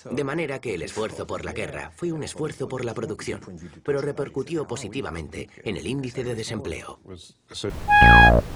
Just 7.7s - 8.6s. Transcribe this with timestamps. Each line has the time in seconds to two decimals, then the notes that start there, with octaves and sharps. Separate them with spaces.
7.88 G#5
8.01 A#1